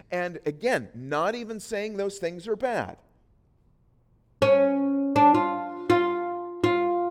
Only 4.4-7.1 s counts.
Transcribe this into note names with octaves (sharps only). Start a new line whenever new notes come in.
C#4
D4
F4
F4
F4